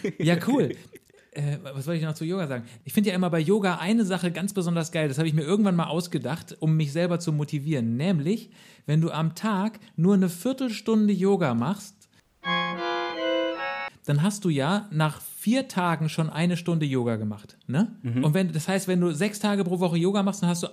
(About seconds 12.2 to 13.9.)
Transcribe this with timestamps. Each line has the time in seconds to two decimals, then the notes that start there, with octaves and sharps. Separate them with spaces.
12.45 F3 G#5 C6 C#6 G#6
12.77 F4 B4 G#5 C6 D6
13.15 E4 B4 C5 F#6
13.56 C#5 F#5 G#5 A#5 E6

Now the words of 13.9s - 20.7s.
dann hast du ja nach vier Tagen schon eine Stunde Yoga gemacht. Ne? Und wenn, das heißt, wenn du sechs Tage pro Woche Yoga machst, dann hast du